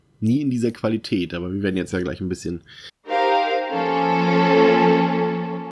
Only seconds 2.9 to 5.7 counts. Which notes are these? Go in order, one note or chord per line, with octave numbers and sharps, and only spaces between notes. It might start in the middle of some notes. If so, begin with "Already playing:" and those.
D#4 G4 A#4 C5 F5
F3 A#3 C#4 A4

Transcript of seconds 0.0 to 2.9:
nie in dieser Qualität, aber wir werden jetzt ja gleich ein bisschen